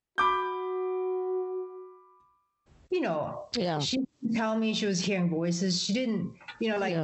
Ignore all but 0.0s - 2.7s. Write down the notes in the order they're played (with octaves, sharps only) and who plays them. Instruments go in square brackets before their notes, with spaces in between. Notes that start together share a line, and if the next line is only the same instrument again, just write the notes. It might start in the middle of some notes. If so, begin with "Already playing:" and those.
[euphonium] F#4 [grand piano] B5 D6 G6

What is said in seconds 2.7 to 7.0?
you know, yeah. she didn't tell me she was hearing voices. She didn't, you know, like yeah.